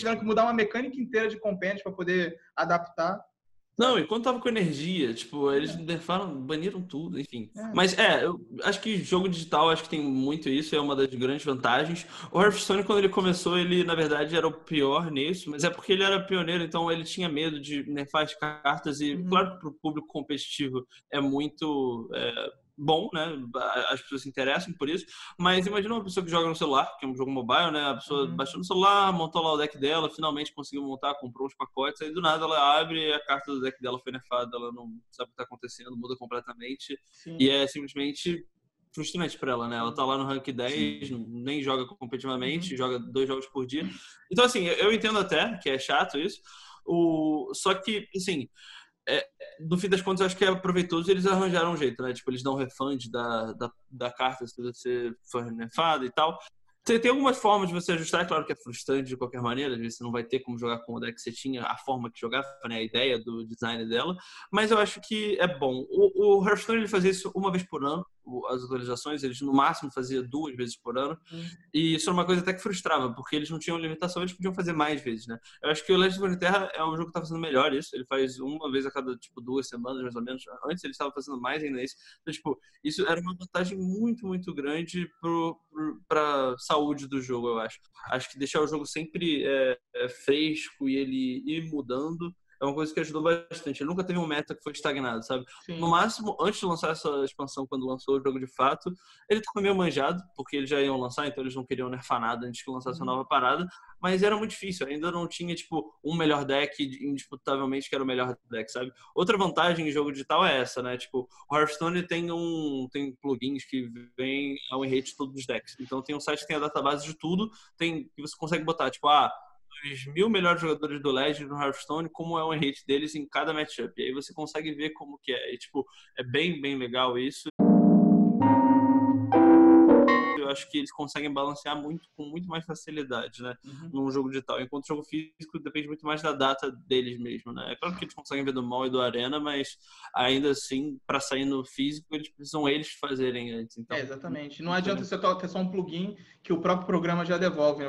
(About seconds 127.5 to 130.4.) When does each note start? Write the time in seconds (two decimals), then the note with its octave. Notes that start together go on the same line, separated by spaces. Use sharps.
127.59 F3 G3 G#3 A#3 D4
128.40 A2 C4 C#4 A#5
129.32 C4 E4 B4 G5
129.88 B3 D4 A#4 B4 C#5
130.08 C6 C#6 A#6 C7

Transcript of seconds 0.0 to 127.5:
tiveram que mudar uma mecânica inteira de compêndios para poder adaptar. Não, e quando tava com energia, tipo, eles nerfaram, baniram tudo, enfim. É. Mas é, eu acho que jogo digital, acho que tem muito isso, é uma das grandes vantagens. O Hearthstone, quando ele começou, ele, na verdade, era o pior nisso, mas é porque ele era pioneiro, então ele tinha medo de nerfar as cartas, e Uhum. claro que pro público competitivo é muito é, bom, né? As pessoas se interessam por isso, mas imagina uma pessoa que joga no celular, que é um jogo mobile, né? A pessoa Uhum. baixou no celular, montou lá o deck dela, finalmente conseguiu montar, comprou uns pacotes, aí do nada ela abre e a carta do deck dela foi nerfada, ela não sabe o que tá acontecendo, muda completamente, Sim. e é simplesmente frustrante para ela, né? Ela tá lá no rank 10, não- nem joga competitivamente, joga dois jogos por dia. Então, assim, eu eu entendo até que é chato isso. O... Só que, assim, é, no fim das contas, acho que é proveitoso eles arranjaram um jeito, né? Tipo, eles dão refund da, da, da carta se você for nerfado e tal. Tem, tem algumas formas de você ajustar, é claro que é frustrante de qualquer maneira, às vezes você não vai ter como jogar com o deck que você tinha, a forma que jogava, né, a ideia do design dela, mas eu acho que é bom. O, o Hearthstone ele fazia isso uma vez por ano, as atualizações, eles no máximo faziam duas vezes por ano, hum. e isso era uma coisa até que frustrava, porque eles não tinham limitação, eles podiam fazer mais vezes, né? Eu acho que o Legend of Terra é um jogo que tá fazendo melhor isso, ele faz uma vez a cada, tipo, duas semanas, mais ou menos, antes ele estava fazendo mais ainda isso, então, tipo, isso era uma vantagem muito, muito grande pro, pro, pra saúde do jogo, eu acho. Acho que deixar o jogo sempre é, é fresco e ele ir mudando é uma coisa que ajudou bastante. Ele nunca teve um meta que foi estagnado, sabe? Sim. No máximo, antes de lançar essa expansão, quando lançou o jogo de fato, ele tava meio manjado, porque eles já iam lançar, então eles não queriam nerfar nada antes que lançasse uhum. a nova parada. Mas era muito difícil, ainda não tinha, tipo, um melhor deck indisputavelmente que era o melhor deck, sabe? Outra vantagem em jogo digital é essa, né? Tipo, o Hearthstone tem um tem plugins que vem ao enrate de todos os decks. Então tem um site que tem a database de tudo, tem que você consegue botar, tipo, ah, dos mil melhores jogadores do Legend no Hearthstone, como é o rate deles em cada matchup. E aí você consegue ver como que é. E, tipo, é bem, bem legal isso.